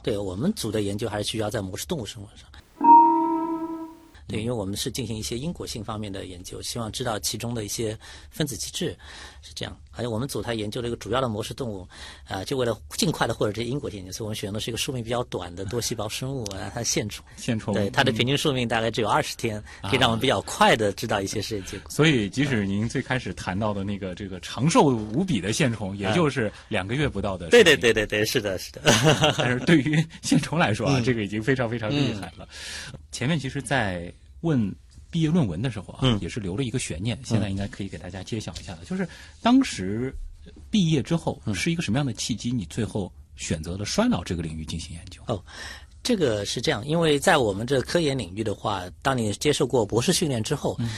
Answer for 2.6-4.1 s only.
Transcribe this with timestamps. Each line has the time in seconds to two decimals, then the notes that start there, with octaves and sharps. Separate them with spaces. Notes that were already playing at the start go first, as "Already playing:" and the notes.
2.81 D4 E4 A#5